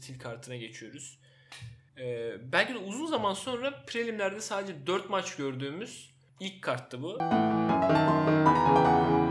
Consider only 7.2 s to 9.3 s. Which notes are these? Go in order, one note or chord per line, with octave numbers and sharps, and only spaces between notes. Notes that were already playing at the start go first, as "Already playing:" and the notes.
Already playing: E3 F#5 G5
A2 F#5
E3
F#2 G#5
E5
D#3
A5
F#2 C6
D#3
E2 B5
A#5
C#3 E3 G#5
G5
E2 F#5
C#3 E3